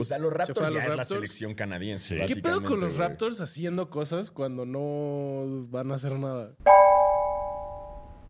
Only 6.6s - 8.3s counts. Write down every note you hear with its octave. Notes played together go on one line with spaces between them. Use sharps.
D5 G5 G#5 B5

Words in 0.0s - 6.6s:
O sea, los se Raptors fue a ya los es la Raptors. selección canadiense. Sí. ¿Qué pedo con los. Raptors haciendo cosas cuando no van a hacer nada?